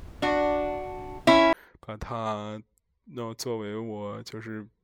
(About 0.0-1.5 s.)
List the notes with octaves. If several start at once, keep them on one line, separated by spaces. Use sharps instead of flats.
D4 F#4
C#4 E4